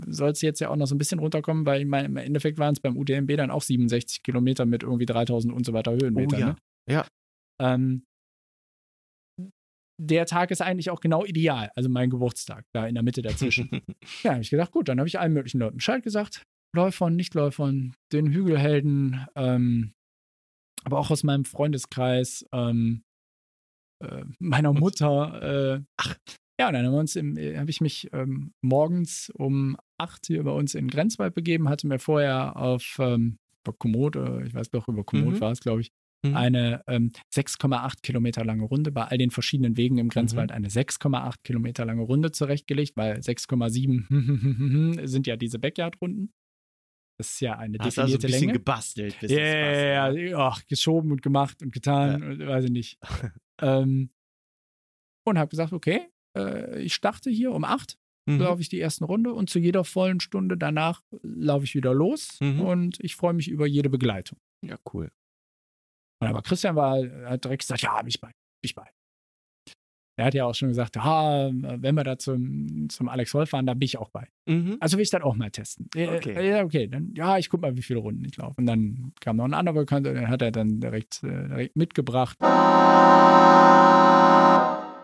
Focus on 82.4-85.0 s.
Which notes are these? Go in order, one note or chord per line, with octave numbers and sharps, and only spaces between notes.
F3 F#3 G#3 B3 C4 D#4